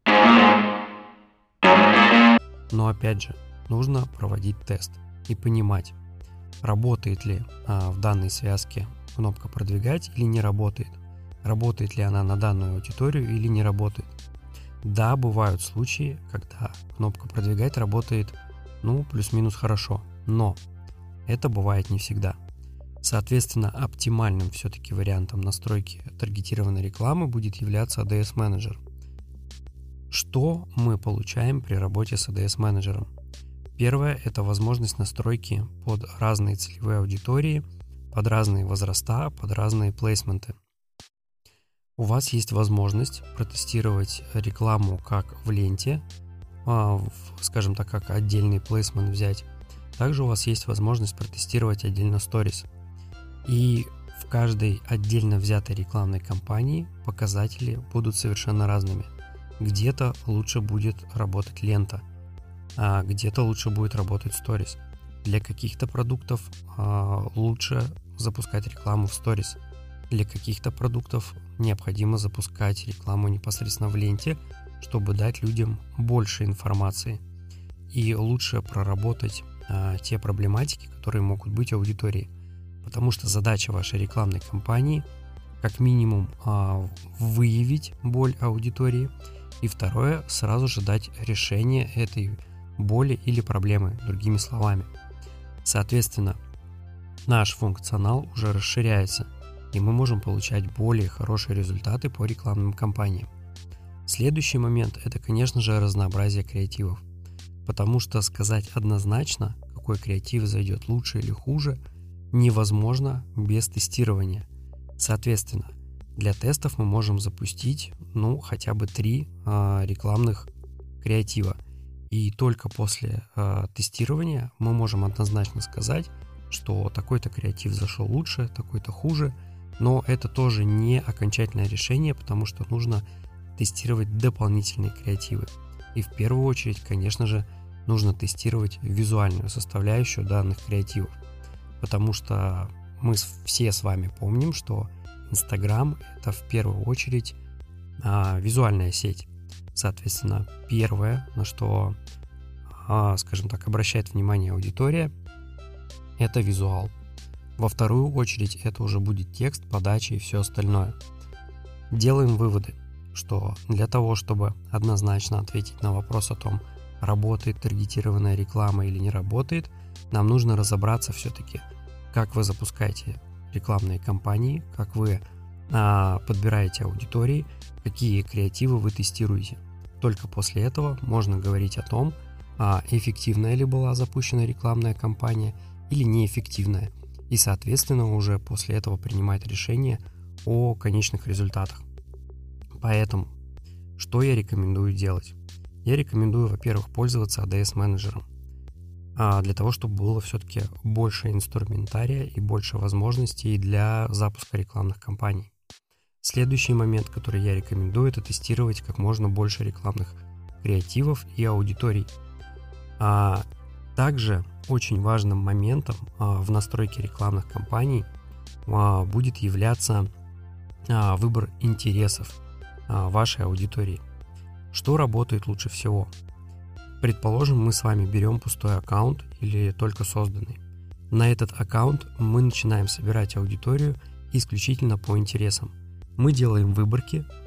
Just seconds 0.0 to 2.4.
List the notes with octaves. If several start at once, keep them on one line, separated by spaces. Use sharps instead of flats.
G#2
A#2
G#2
F#2
G#2
A#2
A#2